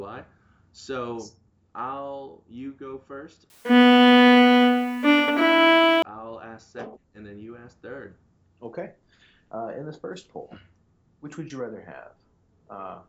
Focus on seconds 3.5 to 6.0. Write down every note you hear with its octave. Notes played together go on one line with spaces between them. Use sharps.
B3
D4
E4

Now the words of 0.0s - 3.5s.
I. So I'll you go first.